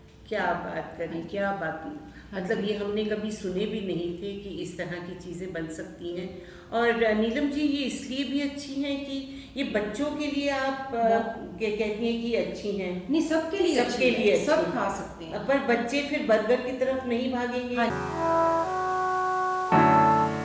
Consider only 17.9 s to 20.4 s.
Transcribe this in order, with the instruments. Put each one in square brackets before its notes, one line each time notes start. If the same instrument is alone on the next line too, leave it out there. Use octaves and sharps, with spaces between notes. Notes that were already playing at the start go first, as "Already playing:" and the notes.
Already playing: [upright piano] E2 C#3 F#3
[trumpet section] E4
F#4
[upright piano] F#2 D3 A3 C#4 E4 [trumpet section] A4